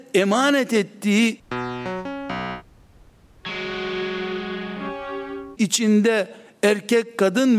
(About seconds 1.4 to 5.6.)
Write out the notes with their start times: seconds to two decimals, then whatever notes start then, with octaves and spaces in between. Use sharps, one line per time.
1.51 B2
1.86 F#3
2.05 C#4
2.29 B1
3.46 F#3 G#3 F#4
4.78 C#4 G4